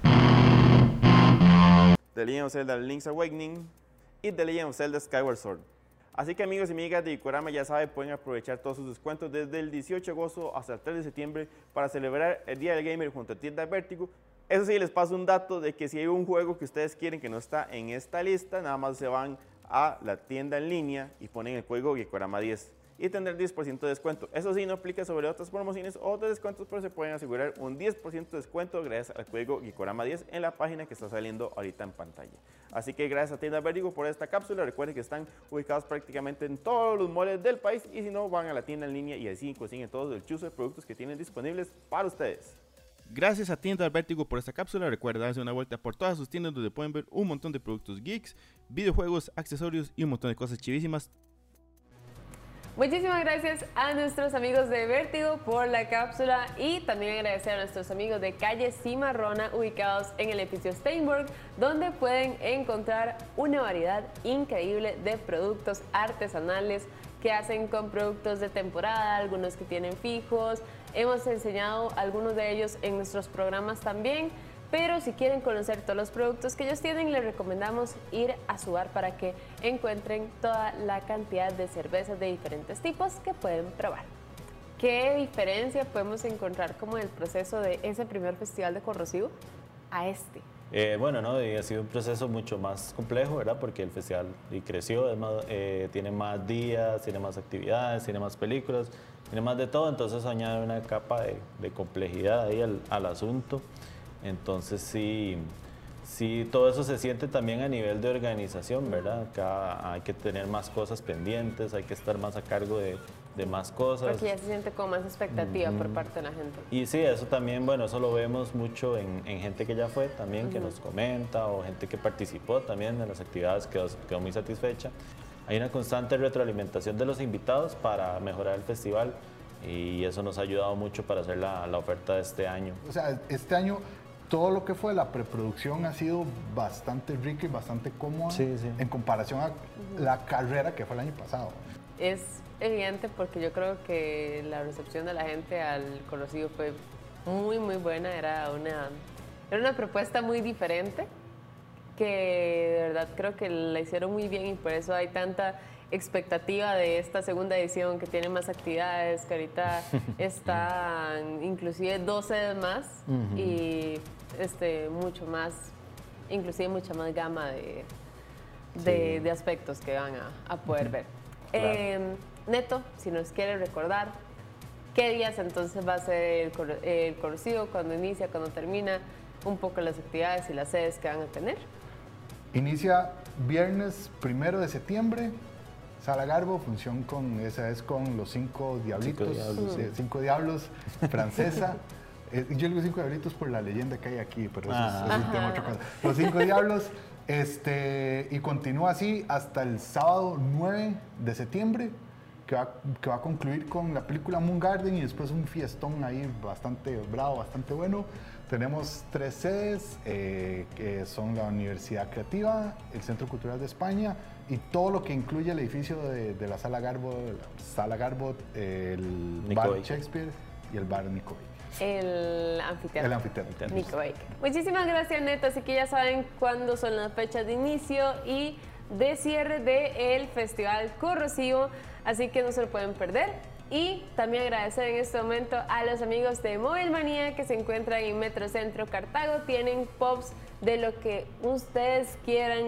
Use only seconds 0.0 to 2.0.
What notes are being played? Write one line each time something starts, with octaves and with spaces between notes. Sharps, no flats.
D#2 B2
B2 F3
F2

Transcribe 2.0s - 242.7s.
The Legend of Zelda Link's Awakening y The Legend of Zelda Skyward Sword. Así que amigos y amigas de Ikorama ya saben, pueden aprovechar todos sus descuentos desde el 18 de agosto hasta el 3 de septiembre para celebrar el Día del Gamer junto a Tienda Vértigo eso sí, les paso un dato de que si hay un juego que ustedes quieren que no está en esta lista, nada más se van a la tienda en línea y ponen el juego Gekorama 10 y tendrán 10% de descuento. Eso sí, no aplica sobre otras promociones o otros descuentos, pero se pueden asegurar un 10% de descuento gracias al juego Gekorama 10 en la página que está saliendo ahorita en pantalla. Así que gracias a Tienda Vertigo por esta cápsula. Recuerden que están ubicados prácticamente en todos los moles del país y si no, van a la tienda en línea y así consiguen todos el chuzo de productos que tienen disponibles para ustedes. Gracias a Tienda Vértigo por esta cápsula. Recuerda darse una vuelta por todas sus tiendas donde pueden ver un montón de productos geeks, videojuegos, accesorios y un montón de cosas chivísimas. Muchísimas gracias a nuestros amigos de Vértigo por la cápsula y también agradecer a nuestros amigos de Calle Cimarrona ubicados en el edificio Steinberg donde pueden encontrar una variedad increíble de productos artesanales que hacen con productos de temporada, algunos que tienen fijos, Hemos enseñado algunos de ellos en nuestros programas también, pero si quieren conocer todos los productos que ellos tienen, les recomendamos ir a su bar para que encuentren toda la cantidad de cervezas de diferentes tipos que pueden probar. ¿Qué diferencia podemos encontrar como el proceso de ese primer festival de corrosivo a este? Eh, bueno, no, ha sido un proceso mucho más complejo, ¿verdad? Porque el festival creció, eh, tiene más días, tiene más actividades, tiene más películas, tiene más de todo, entonces añade una capa de, complejidad ahí al, asunto. Entonces sí, sí, todo eso se siente también a nivel de organización, ¿verdad? Acá hay que tener más cosas pendientes, hay que estar más a cargo de, más cosas. Porque ya se siente como más expectativa por parte de la gente. Y sí, eso también, bueno, eso lo vemos mucho en, gente que ya fue también, que nos comenta, o gente que participó también en las actividades, quedó, quedó muy satisfecha hay una constante retroalimentación de los invitados para mejorar el festival y eso nos ha ayudado mucho para hacer la, la, oferta de este año. O sea, este año todo lo que fue la preproducción ha sido bastante rica y bastante cómoda en comparación a la carrera que fue el año pasado. Es evidente porque yo creo que la recepción de la gente al conocido fue muy, muy buena. Era una, era una propuesta muy diferente que de verdad creo que la hicieron muy bien y por eso hay tanta expectativa de esta segunda edición que tiene más actividades, que ahorita están inclusive 12 más y este, mucho más, inclusive mucha más gama de, de, aspectos que van a, poder ver. Em, Neto, si nos quiere recordar, ¿qué días entonces va a ser el, el conocido, cuando inicia, cuando termina, un poco las actividades y las sedes que van a tener? Inicia viernes primero de septiembre, Sala Garbo, función con, esa es con los cinco diablitos, cinco diablos, francesa. Eh, yo digo cinco diablitos por la leyenda que hay aquí, pero eso, es, un tema otra cosa. Los cinco diablos, este, y continúa así hasta el sábado 9 de septiembre, que va, que va a concluir con la película Moon Garden y después un fiestón ahí bastante bravo, bastante bueno. Tenemos tres sedes, eh, que son la Universidad Creativa, el Centro Cultural de España y todo lo que incluye el edificio de, la Sala Garbo, Sala Garbo, el Bar Shakespeare y el Bar Nico El anfiteatro. El anfiteatro. Nico Muchísimas gracias, Neto. Así que ya saben cuándo son las fechas de inicio y de cierre del Festival Corrosivo. Así que no se lo pueden perder. Y también agradecer en este momento a los amigos de Móvil Manía que se encuentran en Metrocentro Cartago. Tienen pops de lo que ustedes quieran.